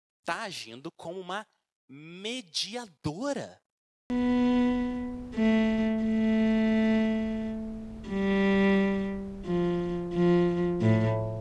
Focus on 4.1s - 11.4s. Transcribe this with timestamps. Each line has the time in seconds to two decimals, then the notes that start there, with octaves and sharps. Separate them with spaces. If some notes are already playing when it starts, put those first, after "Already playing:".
Already playing: B3
5.35 A3
6.04 A3
8.09 G3
9.46 F3
10.14 F3
10.81 A2